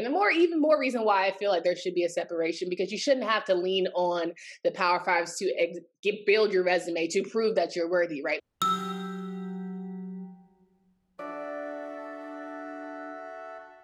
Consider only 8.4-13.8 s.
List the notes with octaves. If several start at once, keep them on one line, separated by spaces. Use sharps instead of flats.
F#3 G4 E6
D4 F#4 A4 D5 E5